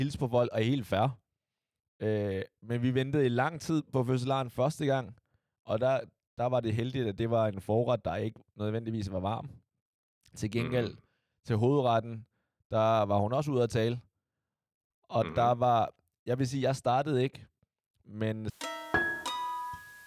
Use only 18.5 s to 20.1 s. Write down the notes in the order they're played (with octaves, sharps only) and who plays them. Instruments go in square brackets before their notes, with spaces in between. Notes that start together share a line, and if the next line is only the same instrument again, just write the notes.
[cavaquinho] D#4 E5
[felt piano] G#6
[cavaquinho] B5 D#6